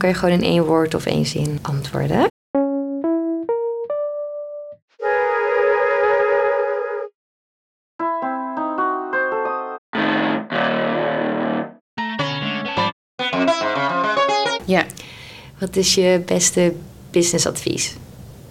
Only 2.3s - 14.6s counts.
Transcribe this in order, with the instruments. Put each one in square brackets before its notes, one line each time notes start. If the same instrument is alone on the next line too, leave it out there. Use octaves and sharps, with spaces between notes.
[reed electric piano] C#4
E4
A#4
D5
[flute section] G#4 A#4 B4 C#5
[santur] E4
C4
D#4
F#4
C5
A4
D#6
[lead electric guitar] A2 D#3
D#2 A#2
[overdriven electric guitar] A3 [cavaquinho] A#5
[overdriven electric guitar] B2 B5 [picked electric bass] D3 [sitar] C#4
[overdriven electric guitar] D3 [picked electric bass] G#3 A3
[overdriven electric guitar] B3 A5
[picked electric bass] G#2 G3 [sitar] F3 [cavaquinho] D5 B5
[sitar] B3
F2
E4
G#2
C#3
F3
G#3
C#5
G#4
A#4